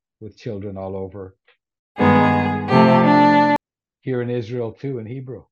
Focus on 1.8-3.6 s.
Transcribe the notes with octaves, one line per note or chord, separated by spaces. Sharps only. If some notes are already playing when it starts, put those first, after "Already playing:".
G2 D#3 G#3 B3 G#4
C3 F3 A3 C4 G4
D4